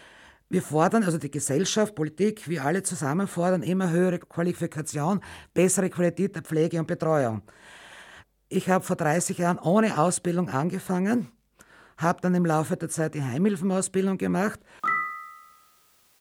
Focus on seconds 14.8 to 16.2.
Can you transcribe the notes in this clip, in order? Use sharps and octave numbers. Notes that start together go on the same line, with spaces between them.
D#6 E6 B6